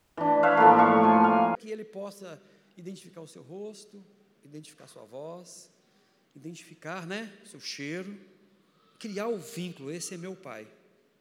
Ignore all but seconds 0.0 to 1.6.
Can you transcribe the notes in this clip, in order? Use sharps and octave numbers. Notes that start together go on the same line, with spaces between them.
E3 D4
B4 C#5 E5 F5
A2 F3 A3 A#3
F5 C#6
F3 G#5
F5